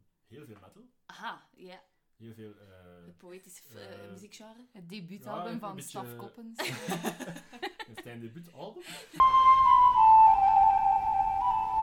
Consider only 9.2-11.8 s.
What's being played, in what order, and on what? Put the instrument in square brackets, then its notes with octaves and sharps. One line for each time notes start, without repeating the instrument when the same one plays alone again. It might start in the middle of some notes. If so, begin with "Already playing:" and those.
Already playing: [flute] C6
B5
B5
A5
G5
A5
G5
A5
G5
A5
G5
A5
G5
A5
G5
A5
G5
A5
G5
B5
A5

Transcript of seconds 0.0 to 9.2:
heel veel metal. Aha, ja. Heel veel... eh, Het poëtische eh, Eh, muziekgenre. Het debuutalbum Ja, van beetje- Staf Koppens. heeft hij een debuutalbum?